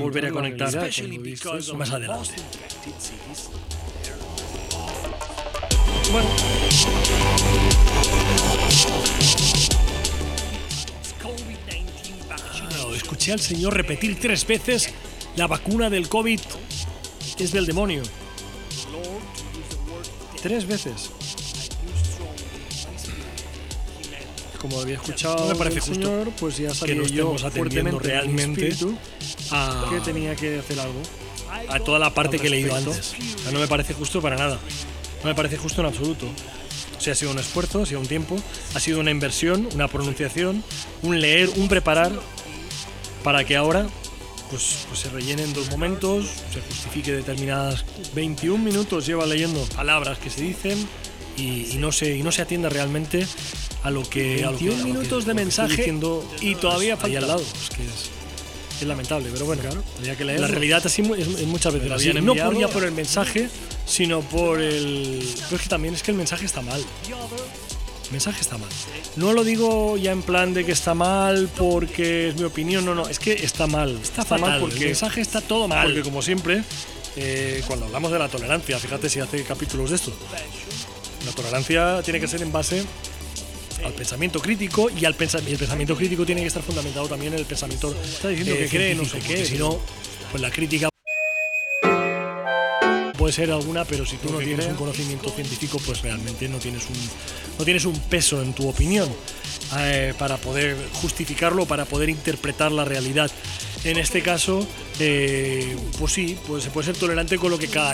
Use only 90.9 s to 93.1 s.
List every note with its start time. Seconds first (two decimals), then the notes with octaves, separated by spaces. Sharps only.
91.07 D#5 D#7
91.61 C#5
91.82 F3 G4 A4
92.44 C5 E5 G5 A5
92.81 A3 F#4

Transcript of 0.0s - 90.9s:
volveré a conectar más adelante. Bueno, escuché al señor repetir tres veces la vacuna del COVID es del demonio. Tres veces. Como había escuchado No me parece justo señor, pues ya que sabía no yo estemos atendiendo en mi realmente a- que tenía que hacer algo. A toda la parte que he leído antes. O sea, no me parece justo para nada. No me parece justo en absoluto. O sea, ha sido un esfuerzo, ha sido un tiempo, ha sido una inversión, una pronunciación, un leer, un preparar, para que ahora pues, pues se rellenen dos momentos, se justifique determinadas 21 minutos lleva leyendo palabras que se dicen y, y no se y no se atienda realmente a lo que a lo que- 21 a lo que- minutos de que estoy mensaje diciendo y todavía falta. al lado, es que es, es lamentable, pero bueno, había que la realidad así es, es muchas veces así. no por ya por el mensaje, sino por el pero es que también es que el mensaje está mal. Mensaje está mal. No lo digo ya en plan de que está mal porque es mi opinión, no, no, es que está mal. Está, mal fatal, porque el mensaje está todo mal. Porque como siempre, eh, cuando hablamos de la tolerancia, fíjate si hace capítulos de esto. La tolerancia tiene que ser en base al pensamiento crítico y al pensa- y el pensamiento crítico tiene que estar fundamentado también en el pensamiento Está diciendo que cree, no sé qué, si no pues la crítica